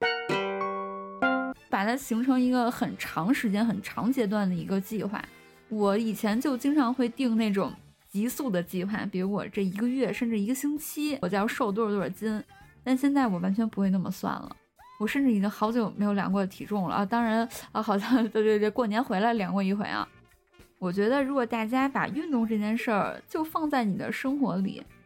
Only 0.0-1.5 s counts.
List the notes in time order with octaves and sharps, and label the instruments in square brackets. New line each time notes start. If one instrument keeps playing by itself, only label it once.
[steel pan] A#4 F#5 A#5
[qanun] G3 B4 C5
[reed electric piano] C#6
[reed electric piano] C4 [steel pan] F5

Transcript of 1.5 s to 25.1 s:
把它形成一个很长时间、很长阶段的一个计划。我以前就经常会定那种急速的计划，比如我这一个月甚至一个星期我就要瘦多少多少斤，但现在我完全不会那么算了。我甚至已经好久没有量过体重了啊！当然啊，好像对对对，过年回来量过一回啊。我觉得如果大家把运动这件事儿就放在你的生活里，